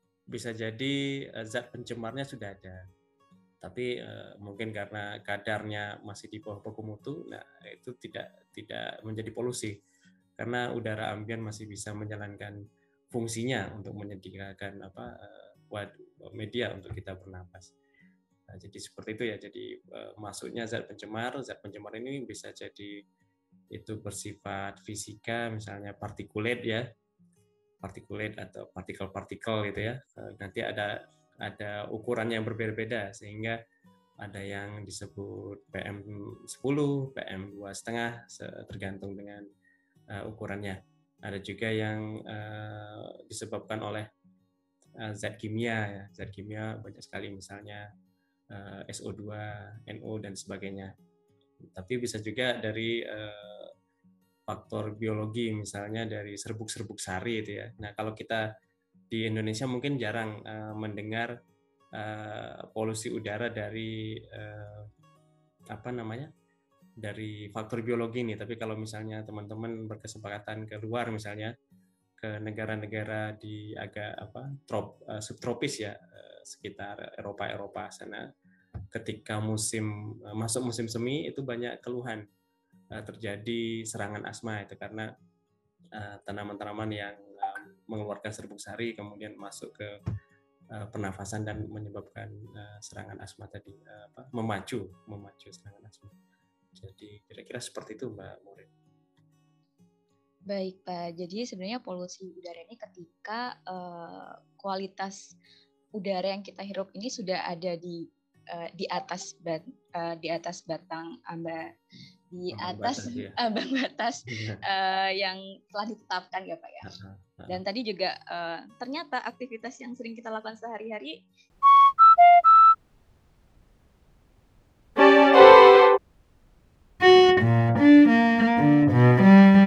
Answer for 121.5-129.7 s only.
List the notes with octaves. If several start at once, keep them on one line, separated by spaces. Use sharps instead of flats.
C#6
E6
F5
E6
C#4 G4 D5 A5
G4 A4 B4 C5 F#5
F#4
A#2
D4
A#3
D3
B2
G3